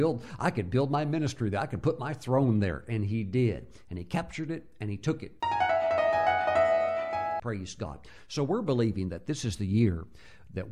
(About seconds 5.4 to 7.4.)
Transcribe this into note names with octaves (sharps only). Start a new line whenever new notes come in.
A#5
G#5
F#5
E5
E5
D#5
G#5
F#5
D#5
E5
G#5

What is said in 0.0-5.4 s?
build, I could build my ministry there. I could put my throne there. And he did. And he captured it and he took it.